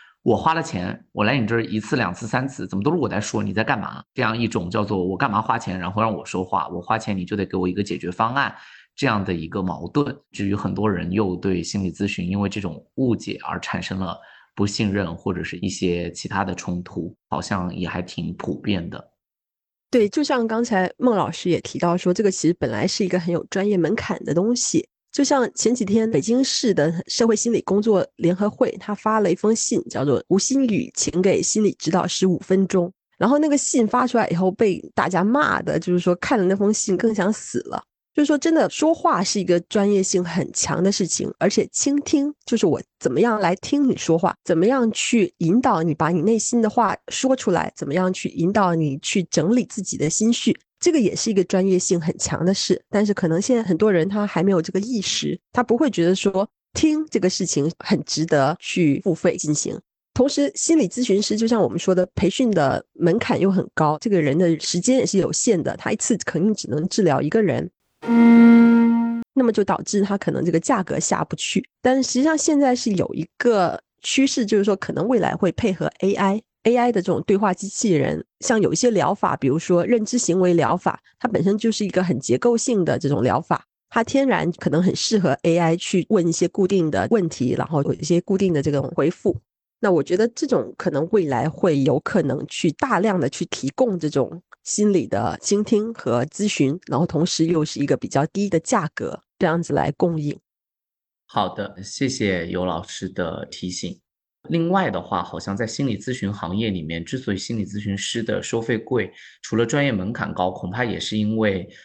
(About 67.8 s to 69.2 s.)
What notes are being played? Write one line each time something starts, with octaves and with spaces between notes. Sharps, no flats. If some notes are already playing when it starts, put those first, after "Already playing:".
A#3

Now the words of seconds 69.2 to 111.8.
那么就导致它可能这个价格下不去，但是实际上现在是有一个趋势，就是说可能未来会配合 AI，AI 的这种对话机器人，像有一些疗法，比如说认知行为疗法，它本身就是一个很结构性的这种疗法，它天然可能很适合 AI 去问一些固定的问题，然后有一些固定的这种回复。那我觉得这种可能未来会有可能去大量的去提供这种。心理的倾听和咨询，然后同时又是一个比较低的价格，这样子来供应。好的，谢谢尤老师的提醒。另外的话，好像在心理咨询行业里面，之所以心理咨询师的收费贵，除了专业门槛高，恐怕也是因为。